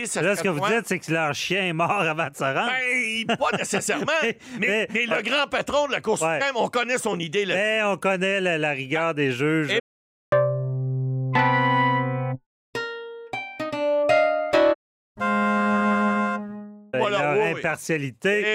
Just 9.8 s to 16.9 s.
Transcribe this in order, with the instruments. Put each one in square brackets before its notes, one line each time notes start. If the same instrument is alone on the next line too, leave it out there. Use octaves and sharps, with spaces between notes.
[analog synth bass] C3 [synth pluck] C5 D5
[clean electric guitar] B3 C4 G4 [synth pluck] A5 F#6 [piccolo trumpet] B5
[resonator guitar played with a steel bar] A#4
G5
D#4
D4
D#5 F5
D4 E4 F#4 D5 D#5
[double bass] G#3 [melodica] C5 F5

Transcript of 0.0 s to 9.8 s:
Ça Là, ce que vous dites, c'est que leur chien est mort avant de se rendre. Ben, pas nécessairement, mais, Mais- mais le grand patron de la Cour Ouais. suprême, on connaît son idée là Mais on connaît la, la rigueur des juges, Et